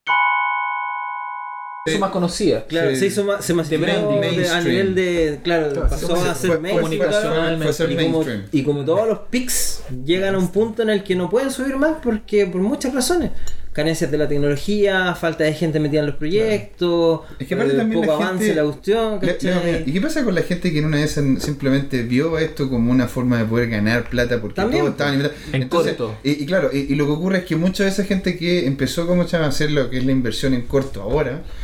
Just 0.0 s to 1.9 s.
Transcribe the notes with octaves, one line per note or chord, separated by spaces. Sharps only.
G#5 B5 C6 F#6 C#7 G7